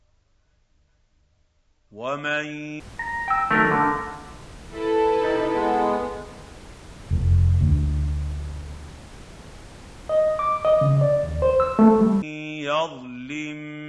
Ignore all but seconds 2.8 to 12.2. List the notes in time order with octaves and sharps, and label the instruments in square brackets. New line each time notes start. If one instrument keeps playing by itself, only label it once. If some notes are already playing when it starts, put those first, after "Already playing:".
[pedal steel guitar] A#5
G5 E6
[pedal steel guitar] D#3 F#3 [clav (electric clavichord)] A3 A#4
[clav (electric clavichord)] D3 [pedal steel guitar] A3 A#4
[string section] E4 A4 B4
[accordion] C3 D#4
G#3 B3
[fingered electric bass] F1
D2
[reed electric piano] D#5
D6
D#5
C#3
D5
D#2
C5
E6
A3
G3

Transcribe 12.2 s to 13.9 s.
يَظْلِم